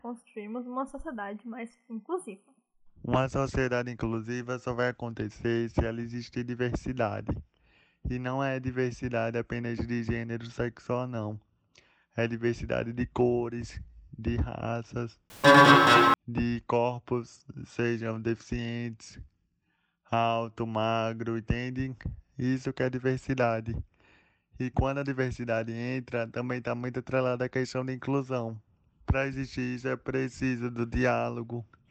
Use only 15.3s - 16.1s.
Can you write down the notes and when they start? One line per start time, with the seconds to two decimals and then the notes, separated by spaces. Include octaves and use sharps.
15.44 C#3 C#4 C#5
15.54 C#3
15.65 A#2
15.87 A#2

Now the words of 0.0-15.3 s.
construirmos uma sociedade mais inclusiva. Uma sociedade inclusiva só vai acontecer se ela existir diversidade. E não é diversidade apenas de gênero sexual, não. É diversidade de cores, de raças,